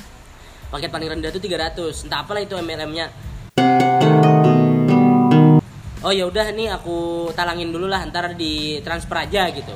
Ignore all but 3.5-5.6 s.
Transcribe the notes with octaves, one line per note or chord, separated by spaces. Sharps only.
C3 F#5
F#5
D#3 A3 F#5
D#5
B2
G3 B3
D#3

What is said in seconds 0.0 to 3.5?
Paket paling rendah tuh 300. Entah apalah itu MLM-nya.